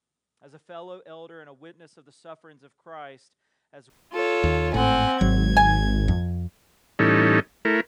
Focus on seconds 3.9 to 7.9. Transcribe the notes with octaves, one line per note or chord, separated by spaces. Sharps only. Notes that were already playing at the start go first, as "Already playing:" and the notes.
F4 A4 C#5
D#2
G#1 A2 C4 F#5 G#5
G#1 F#3 G#6
G#5
F2
A2 E3 G3 C#4 D#4 A4
A3 E4 A#4